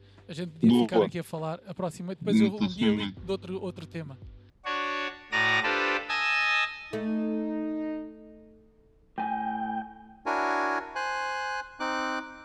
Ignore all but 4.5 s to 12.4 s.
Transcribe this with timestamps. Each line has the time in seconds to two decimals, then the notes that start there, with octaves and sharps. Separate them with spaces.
4.65 D4 F#4 C#5
5.32 A2 F#4 D5 A#5 D#6 A#6
5.63 D4 F4 G4 A4 B4 C5
6.09 D#5 G#5 A5 D#6 E6
6.93 A3 D#4
9.18 A2 G5 G#5
10.26 D4 E4 F#4 A#4 C#5 G#5
10.96 C5 G#5 F#6
11.80 C4 D#4 D6 F#6